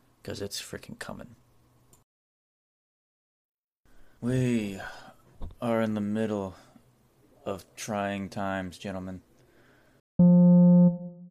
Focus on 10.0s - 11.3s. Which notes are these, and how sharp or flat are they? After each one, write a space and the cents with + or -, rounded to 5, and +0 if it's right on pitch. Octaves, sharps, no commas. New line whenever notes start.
F3 +20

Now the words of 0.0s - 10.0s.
because it's freaking coming. We are in the middle of trying times, gentlemen.